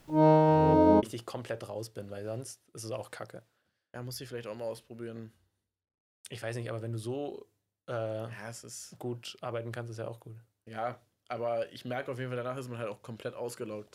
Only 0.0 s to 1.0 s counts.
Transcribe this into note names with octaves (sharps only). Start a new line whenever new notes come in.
D#3 D#4
F2
G#3